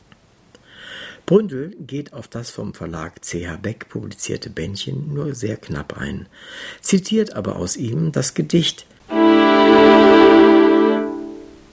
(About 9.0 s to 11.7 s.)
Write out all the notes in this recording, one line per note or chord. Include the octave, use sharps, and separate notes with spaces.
A3 D4 E4 G4 A4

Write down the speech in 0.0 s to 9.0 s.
Bründel geht auf das vom Verlag CH Beck publizierte Bändchen nur sehr knapp ein, zitiert aber aus ihm das Gedicht